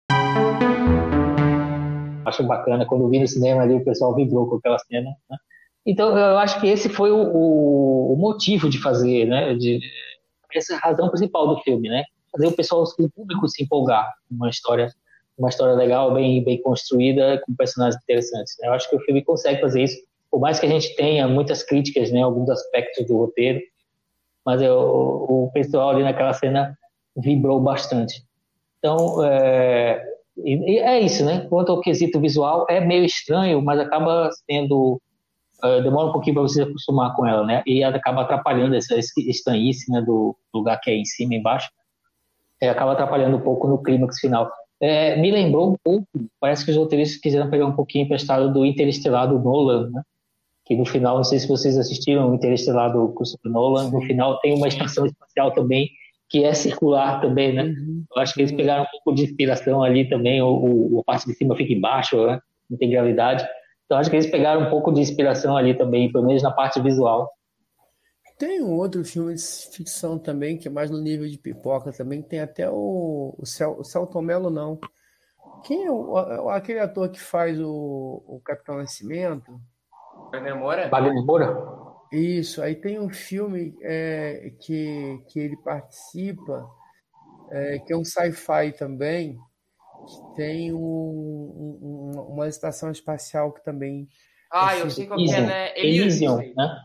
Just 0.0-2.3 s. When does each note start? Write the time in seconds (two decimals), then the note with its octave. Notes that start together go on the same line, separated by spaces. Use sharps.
0.10 C#3 G5 B5
0.36 A3
0.61 B3
0.87 E2
1.12 D3
1.37 D3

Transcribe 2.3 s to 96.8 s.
acho bacana. Quando eu vi no cinema ali, o pessoal vibrou com aquela cena. Né? Então, eu acho que esse foi o, o, motivo de fazer, né? De, essa é a razão principal do filme, né? Fazer o pessoal, o público se empolgar com uma história uma história legal, bem, bem construída, com personagens interessantes. Eu acho que o filme consegue fazer isso, por mais que a gente tenha muitas críticas, né, alguns aspectos do roteiro, mas eu, o pessoal ali naquela cena vibrou bastante. Então, é, é isso, né? Quanto ao quesito visual, é meio estranho, mas acaba sendo. Uh, demora um pouquinho para você se acostumar com ela, né? E acaba atrapalhando essa estranhice né, do lugar que é em cima e embaixo. É, acaba atrapalhando um pouco no clímax final é, me lembrou um pouco, parece que os roteiristas quiseram pegar um pouquinho emprestado do Interestelar do Nolan, né? que no final, não sei se vocês assistiram o Interestelar do Christopher Nolan, no final tem uma estação espacial também que é circular também, né? Uhum. Eu acho que eles pegaram um pouco de inspiração ali também, o, o, a parte de cima fica embaixo, né? não tem gravidade. Então acho que eles pegaram um pouco de inspiração ali também, pelo menos na parte visual. Tem um outro filme de ficção também, que é mais no nível de pipoca também, tem até o, o, Cel, o Celton Mello, não. Quem é o, aquele ator que faz o, o Capitão Nascimento? Wagner Moura? Wagner Moura? Isso, aí tem um filme é, que, que ele participa, é, que é um sci-fi também, que tem um, um, uma estação espacial que também ah, eu sei qual é, né? Elysium, né?